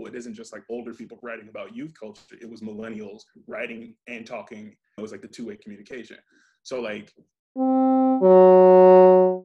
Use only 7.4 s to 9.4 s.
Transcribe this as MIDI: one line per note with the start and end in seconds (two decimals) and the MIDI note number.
7.58 8.17 60
8.23 9.35 54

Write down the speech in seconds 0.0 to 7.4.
It isn't just like older people writing about youth culture. It was millennials writing and talking. It was like the two way communication. So like